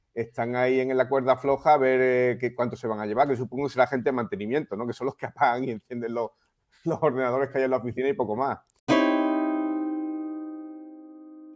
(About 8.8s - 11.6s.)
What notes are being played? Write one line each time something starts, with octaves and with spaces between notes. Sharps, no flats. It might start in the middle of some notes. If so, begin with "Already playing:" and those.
B3 C4 D#4 E4 G4 C#5